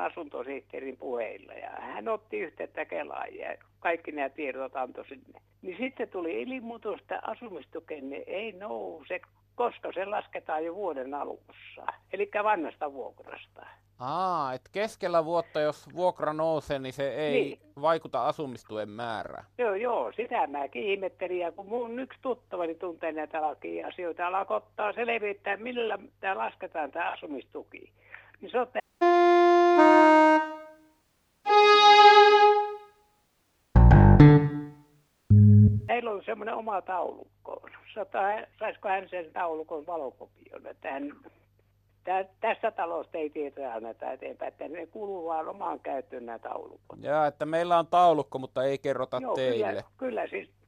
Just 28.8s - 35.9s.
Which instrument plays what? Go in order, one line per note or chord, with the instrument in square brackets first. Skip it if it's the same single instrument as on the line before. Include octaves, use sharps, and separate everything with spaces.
[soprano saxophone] F4
[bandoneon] D#4
[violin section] G#4
[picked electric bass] A#1
G1
D3
[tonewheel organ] G#2